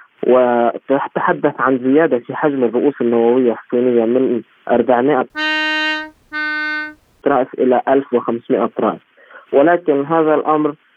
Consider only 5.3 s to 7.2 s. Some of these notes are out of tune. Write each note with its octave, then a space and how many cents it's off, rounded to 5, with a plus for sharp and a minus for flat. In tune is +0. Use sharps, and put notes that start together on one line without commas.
D#4 -10
D#4 -40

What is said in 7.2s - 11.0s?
رأس إلى 1500 رأس. ولكن هذا الأمر